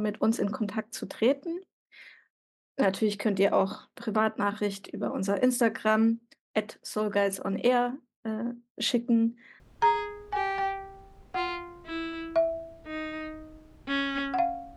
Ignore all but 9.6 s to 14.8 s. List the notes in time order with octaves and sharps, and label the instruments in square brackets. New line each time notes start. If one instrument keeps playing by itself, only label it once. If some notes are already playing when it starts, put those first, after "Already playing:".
[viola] G#4 [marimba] A#5
[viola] G4 [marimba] G#5
[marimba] G5
[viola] F4 [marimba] F#5
[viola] E4
[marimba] E5
[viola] D#4
C#4
[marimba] F#5
F5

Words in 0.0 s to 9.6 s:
mit uns in Kontakt zu treten. Natürlich könnt ihr auch Privatnachricht über unser Instagram at soulguidesonair äh, schicken.